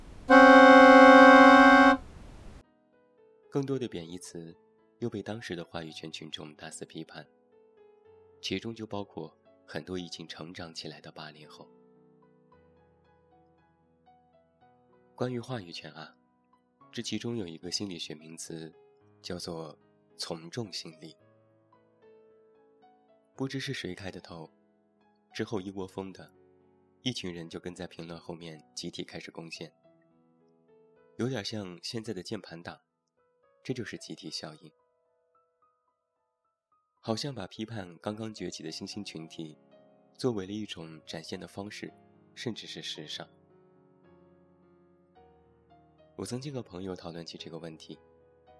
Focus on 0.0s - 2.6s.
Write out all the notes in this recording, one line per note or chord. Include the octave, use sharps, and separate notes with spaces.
C4 C#4 C5 F#5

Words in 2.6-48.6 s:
更多的贬义词，又被当时的话语权群众大肆批判，其中就包括。很多已经成长起来的八零后，关于话语权啊，这其中有一个心理学名词，叫做“从众心理”。不知是谁开的头，之后一窝蜂的，一群人就跟在评论后面集体开始贡献，有点像现在的键盘党，这就是集体效应。好像把批判刚刚崛起的新兴群体，作为了一种展现的方式，甚至是时尚。我曾经和朋友讨论起这个问题：